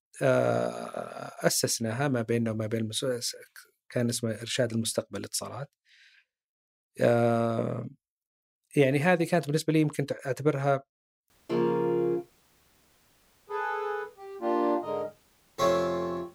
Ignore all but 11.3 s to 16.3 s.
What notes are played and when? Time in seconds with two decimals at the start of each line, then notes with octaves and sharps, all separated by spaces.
11.49 C#3 F3 A#3
13.50 G#4 A4 B4
14.17 G4
14.41 A#3 D4 F4 G4
14.83 G#2 D3 A#4 D#5
15.59 F2 C3 A3 C4 C#4